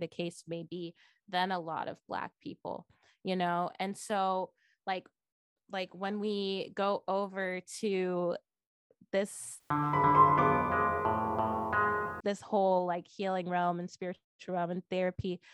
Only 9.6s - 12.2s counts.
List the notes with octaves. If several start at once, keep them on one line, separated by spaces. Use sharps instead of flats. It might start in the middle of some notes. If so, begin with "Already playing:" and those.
D3
B5
D3
C6
B3 D6
G#3
A2
A2
G#3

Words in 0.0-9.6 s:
the case may be than a lot of black people you know? And so like like when we go over to this